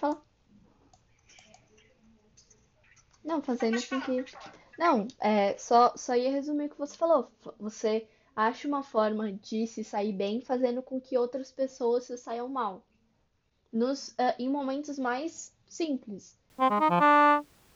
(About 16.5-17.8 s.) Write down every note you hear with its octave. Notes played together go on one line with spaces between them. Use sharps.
C4
G#3
D#4
F3
D4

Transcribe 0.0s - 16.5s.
falar. Não, fazendo com que. Não, é, só, só ia resumir o que você falou. Você acha uma forma de se sair bem fazendo com que outras pessoas se saiam mal. Nos, eh, em momentos mais simples,